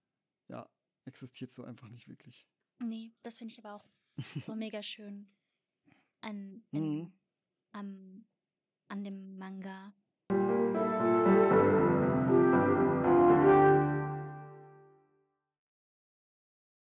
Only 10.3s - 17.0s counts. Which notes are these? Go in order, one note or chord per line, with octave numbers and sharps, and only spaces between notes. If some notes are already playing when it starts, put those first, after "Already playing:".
Already playing: A#2 G3
A#3
E4 A4
A#2
G3
G1
F2
C3
F3 G4
G1
F2
D2 F4
D3
G4